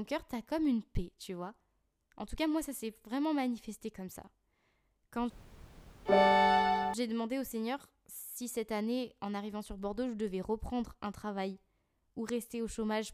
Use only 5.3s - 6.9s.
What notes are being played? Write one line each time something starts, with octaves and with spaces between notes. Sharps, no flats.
G3 A4 D5 F#5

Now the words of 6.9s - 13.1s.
j'ai demandé au Seigneur si cette année, en arrivant sur Bordeaux, je devais reprendre un travail ou rester au chômage